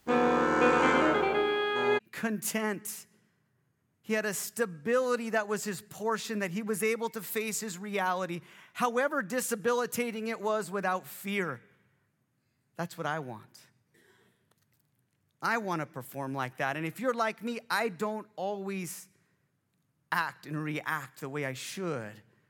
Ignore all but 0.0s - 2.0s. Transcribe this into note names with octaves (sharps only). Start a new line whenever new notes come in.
D#2 D3 F3 B3
B3
B3
C4
C4
D#4
G#4
G4
G#4
B2 G3